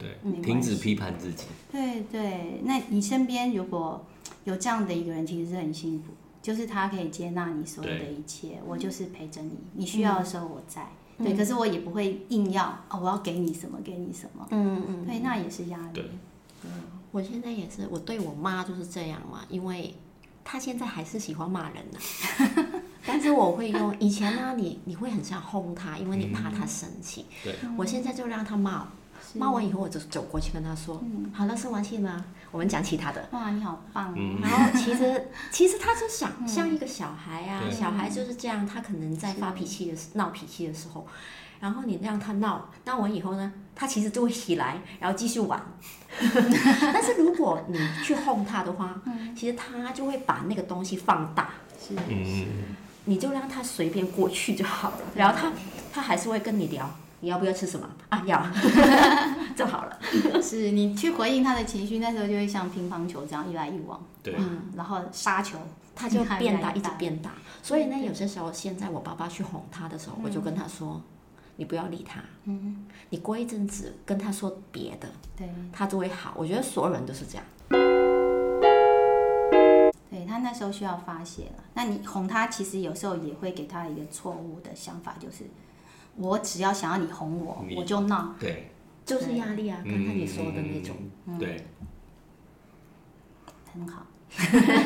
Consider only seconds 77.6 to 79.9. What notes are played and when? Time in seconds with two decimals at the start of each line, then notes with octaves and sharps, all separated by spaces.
77.71 C#4 F#4 B4 F#5
78.62 G#4 B4 F5 G#5
79.52 D#4 F#4 A#4 D#5 G#5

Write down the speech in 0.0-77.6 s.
对，停止批判自己。对对，那你身边如果有这样的一个人，其实是很幸福，就是他可以接纳你所有的一切。我就是陪着你，你需要的时候我在。对，可是我也不会硬要哦，我要给你什么，给你什么。嗯嗯，对，那也是压力。对，我现在也是，我对我妈就是这样嘛，因为她现在还是喜欢骂人呢。但是我会用以前呢，你你会很想轰她，因为你怕她生气。对，我现在就让她骂。骂完以后，我就走过去跟他说：“好了，生完气吗？我们讲其他的。”哇，你好棒！然后其实 其实他就想像一个小孩啊，小孩就是这样，他可能在发脾气的闹脾气的时候，然后你让他闹，闹完以后呢，他其实就会起来，然后继续玩。但是如果你去哄他的话，其实他就会把那个东西放大。是是，你就让他随便过去就好了。然后他他还是会跟你聊。你要不要吃什么啊？要，就好了。是你去回应他的情绪，那时候就会像乒乓球这样一来一往。对，嗯，然后杀球，他就变大，一直变大。所以呢，有些时候，现在我爸爸去哄他的时候，我就跟他说：“你不要理他，嗯，你过一阵子跟他说别的，对，他就会好。”我觉得所有人都是这样。